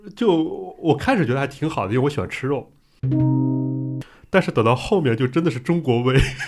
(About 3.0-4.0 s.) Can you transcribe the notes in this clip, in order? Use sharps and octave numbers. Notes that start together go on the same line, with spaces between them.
C3
D#4
C3